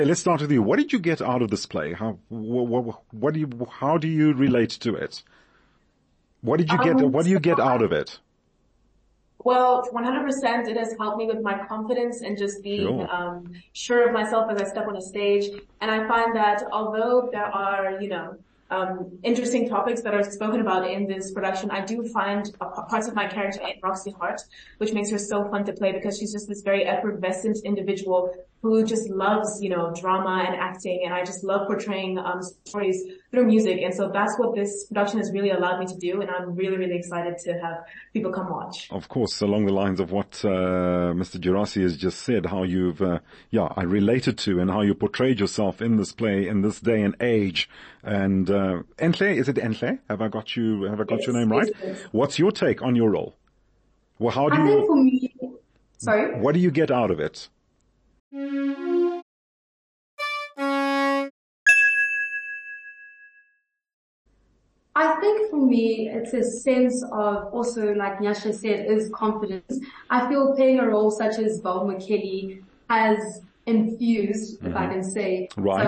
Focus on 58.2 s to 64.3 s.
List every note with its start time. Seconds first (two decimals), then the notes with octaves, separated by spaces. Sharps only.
58.31 C#4
58.74 F4
60.19 D5
60.58 C#4
61.67 G#6 E7